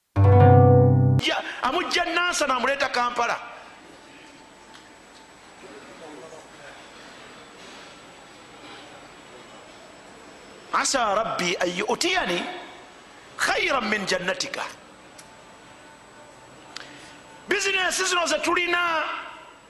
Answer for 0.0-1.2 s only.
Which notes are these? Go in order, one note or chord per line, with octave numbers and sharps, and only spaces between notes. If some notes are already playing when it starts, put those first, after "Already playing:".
G2
B2
B3
C3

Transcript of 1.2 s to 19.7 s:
amujja nansa namuleeta kampala. Asa rabbi an yutiyani khairan min jannatika. Bizinesi zino zetulina